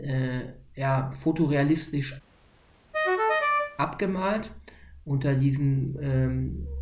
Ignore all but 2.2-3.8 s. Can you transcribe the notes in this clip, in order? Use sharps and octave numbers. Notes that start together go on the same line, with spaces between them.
D#5
F#4
A4
D#5
D5